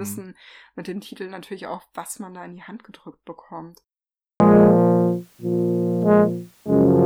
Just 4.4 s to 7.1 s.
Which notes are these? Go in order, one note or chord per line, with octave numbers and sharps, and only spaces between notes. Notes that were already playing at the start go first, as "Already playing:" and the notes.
Already playing: A#2 F3 G#3
A#2 F3
G#3
F#2 C#3 F3 G#3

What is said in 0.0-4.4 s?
wissen mit dem Titel natürlich auch, was man da in die Hand gedrückt bekommt.